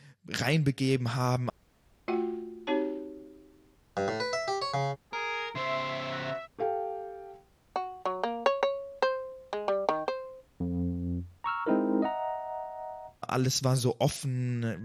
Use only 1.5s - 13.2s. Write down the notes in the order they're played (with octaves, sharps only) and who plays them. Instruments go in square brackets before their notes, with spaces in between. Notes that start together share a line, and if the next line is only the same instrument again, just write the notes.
[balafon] A3 F4 F#4 F#5 G5
C4 D#4 F#4 G4 C#5 A5
[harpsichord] G2
A2
B4
E5
G4
C#5
C#3
[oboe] G#4 [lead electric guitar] A#4
[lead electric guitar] C#3 C5 [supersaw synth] E5 [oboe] C6
[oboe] F#4
[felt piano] G4 A4 F5 G5
[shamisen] F#4
F#3
A#3
C#5
C#5
C5
G#3
G3
D#3
C5
[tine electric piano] F2
A#5 C#6 E6 F6
G#3 C4 D#4 E4 A#4
D#5 E5 F#5 A#5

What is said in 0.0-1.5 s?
reinbegeben haben.